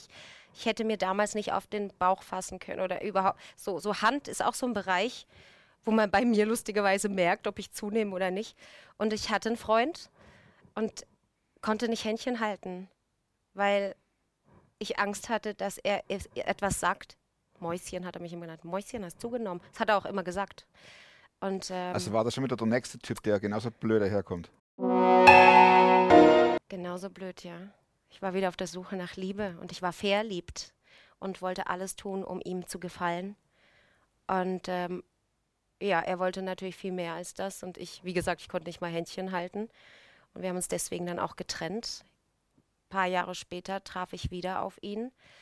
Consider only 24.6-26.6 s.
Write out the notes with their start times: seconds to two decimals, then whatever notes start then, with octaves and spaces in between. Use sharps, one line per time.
24.81 F#3 B3
25.27 G#5 A5 E7
26.10 D#4 F4 A#4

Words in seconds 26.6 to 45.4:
genauso blöd, ja. Ich war wieder auf der Suche nach Liebe und ich war verliebt und wollte alles tun, um ihm zu gefallen. Und ähm, ja, er wollte natürlich viel mehr als das und ich, wie gesagt, ich konnte nicht mal Händchen halten. Und wir haben uns deswegen dann auch getrennt. Ein paar Jahre später traf ich wieder auf ihn,